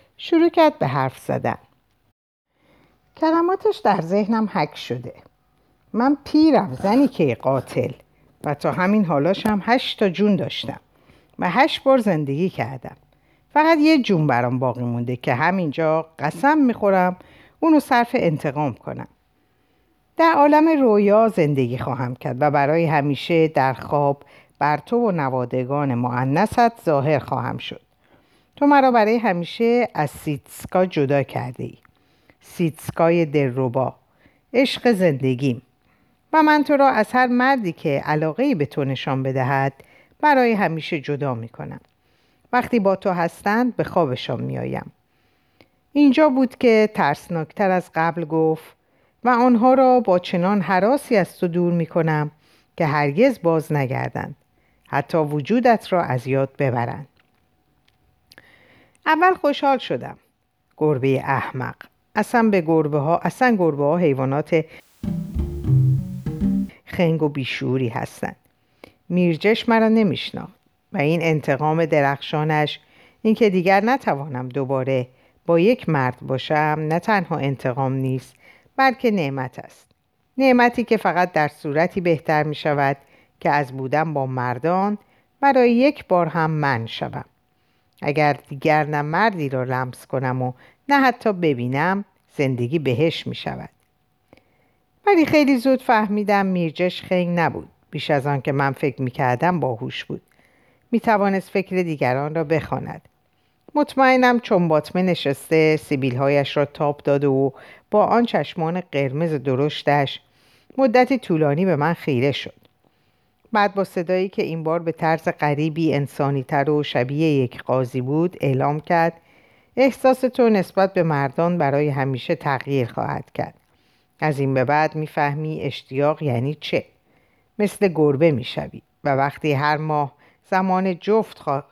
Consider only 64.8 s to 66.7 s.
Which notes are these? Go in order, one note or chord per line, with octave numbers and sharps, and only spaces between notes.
E3 G3
D2 F4
G#2 C3
F#3
D#3
G3 C4